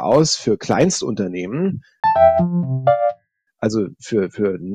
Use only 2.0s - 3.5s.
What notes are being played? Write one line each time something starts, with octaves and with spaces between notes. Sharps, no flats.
A5
E2 E5 G5
F3
C3
D5 F5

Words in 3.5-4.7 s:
also für, für,